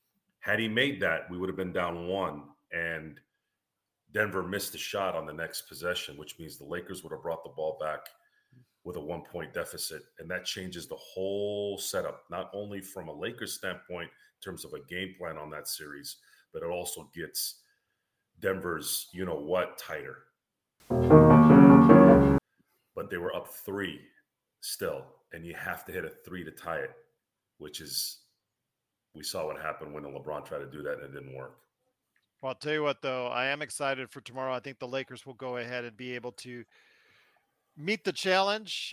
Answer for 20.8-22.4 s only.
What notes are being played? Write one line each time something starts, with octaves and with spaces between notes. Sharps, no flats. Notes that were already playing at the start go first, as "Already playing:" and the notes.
E1
D#2 D#3 A#3 D#4
D#2
C#3 F#3 C#4
D#2
D#3 F#3 C#4 E4
C#2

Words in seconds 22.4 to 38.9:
But they were up three still, and you have to hit a three to tie it, which is, we saw what happened when LeBron tried to do that and it didn't work. Well, I'll tell you what, though, I am excited for tomorrow. I think the Lakers will go ahead and be able to meet the challenge.